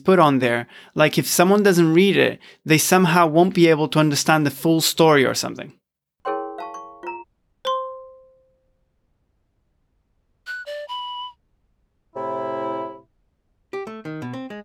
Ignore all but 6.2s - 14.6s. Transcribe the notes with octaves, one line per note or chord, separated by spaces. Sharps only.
E4 G#4 A#4 C#5 G5 C6
F5 A5 C#6
C#6
F4 A#5
C5 C6
F#6
D5
B5
A2 C3 E4
G4
A3
D#3
B2
C4
G#3